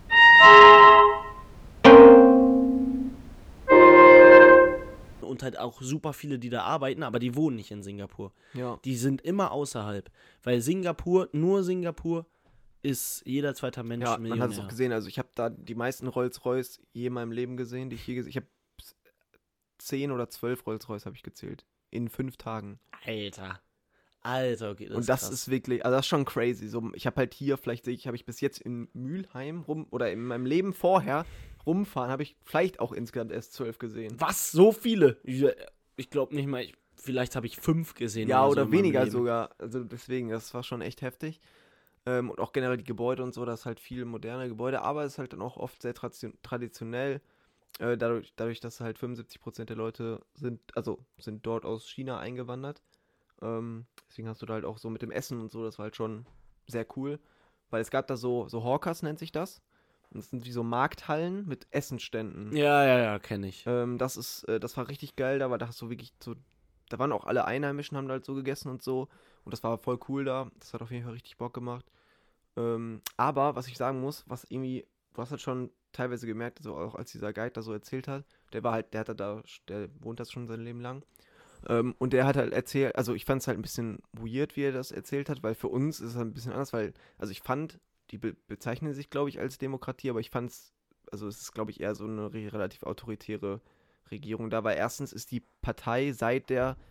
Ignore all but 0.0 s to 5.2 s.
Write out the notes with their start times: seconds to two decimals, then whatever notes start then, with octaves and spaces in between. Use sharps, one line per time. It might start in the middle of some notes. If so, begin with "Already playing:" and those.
0.12 A#5
0.41 G#4 E5 C6
1.84 A#3 C4 C#4 B4 C5
3.70 D#2 D#4 F4 C5